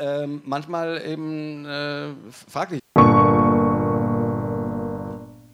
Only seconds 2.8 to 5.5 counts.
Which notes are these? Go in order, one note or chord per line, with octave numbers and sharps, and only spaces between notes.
G1 A#2 C#6